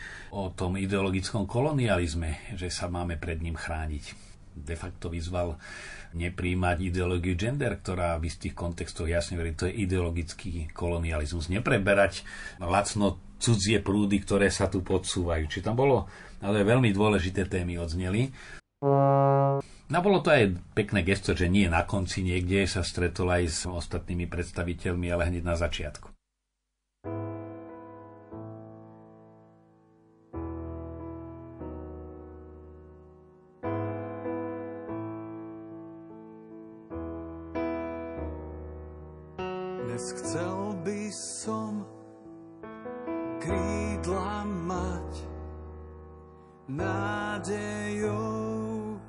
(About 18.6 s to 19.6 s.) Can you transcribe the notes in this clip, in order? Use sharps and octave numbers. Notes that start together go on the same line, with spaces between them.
C#3